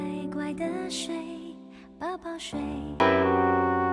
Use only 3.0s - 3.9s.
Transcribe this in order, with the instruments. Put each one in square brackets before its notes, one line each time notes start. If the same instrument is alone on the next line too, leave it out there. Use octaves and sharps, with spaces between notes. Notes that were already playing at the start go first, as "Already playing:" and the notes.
Already playing: [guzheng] F#2 F#3 C4 G4 B4 [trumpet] E4
[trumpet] F#4